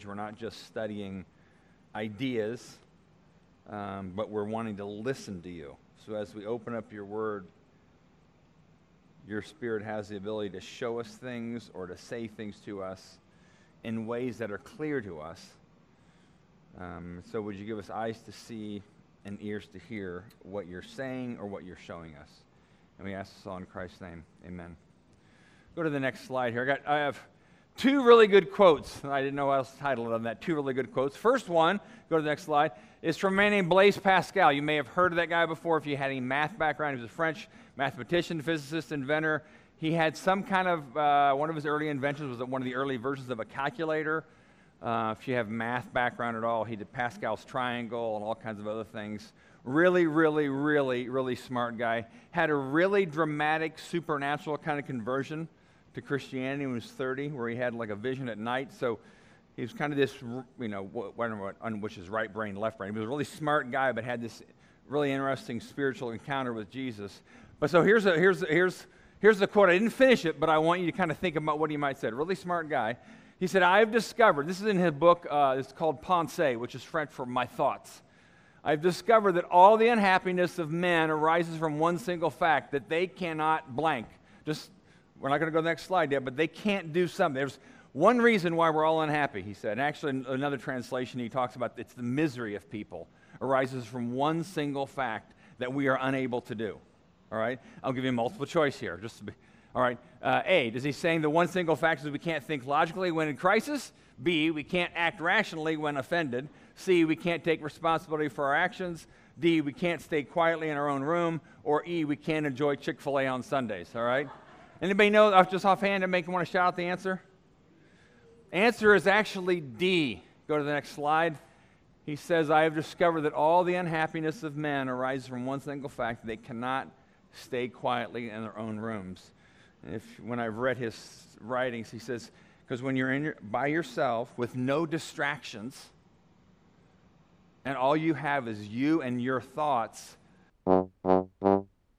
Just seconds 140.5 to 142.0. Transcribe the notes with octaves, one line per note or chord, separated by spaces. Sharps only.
F#2
F#2
G2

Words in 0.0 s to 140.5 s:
We're not just studying ideas, um, but we're wanting to listen to you. So as we open up your Word, your Spirit has the ability to show us things or to say things to us in ways that are clear to us. Um, so, would you give us eyes to see and ears to hear what you're saying or what you're showing us? And we ask this all in Christ's name. Amen. Go to the next slide here. I, got, I have two really good quotes. I didn't know what else to title it on that. Two really good quotes. First one, go to the next slide, is from a man named Blaise Pascal. You may have heard of that guy before if you had any math background. He was a French mathematician, physicist, inventor. He had some kind of, uh, one of his early inventions was one of the early versions of a calculator. Uh, if you have math background at all, he did Pascal's triangle and all kinds of other things. Really, really, really, really smart guy. Had a really dramatic supernatural kind of conversion to Christianity when he was 30, where he had like a vision at night. So he was kind of this, you know, what, on which is right brain, left brain. He was a really smart guy, but had this really interesting spiritual encounter with Jesus. But so here's, a, here's, here's, here's the quote. I didn't finish it, but I want you to kind of think about what he might said. Really smart guy. He said, I have discovered, this is in his book, uh, it's called Pensée, which is French for my thoughts. I've discovered that all the unhappiness of men arises from one single fact that they cannot blank. Just, we're not going to go to the next slide yet, but they can't do something. There's one reason why we're all unhappy, he said. And actually, another translation, he talks about it's the misery of people arises from one single fact that we are unable to do. All right? I'll give you multiple choice here. Just to be, all right. Uh, a, is he saying the one single fact is we can't think logically when in crisis? B, we can't act rationally when offended. C, we can't take responsibility for our actions. D, we can't stay quietly in our own room. Or E, we can't enjoy Chick fil A on Sundays. All right? Anybody know, just offhand, to make want to shout out the answer? Answer is actually D. Go to the next slide. He says, I have discovered that all the unhappiness of men arises from one single fact they cannot stay quietly in their own rooms. And if, when I've read his writings, he says, because when you're in your, by yourself with no distractions, and all you have is you and your thoughts,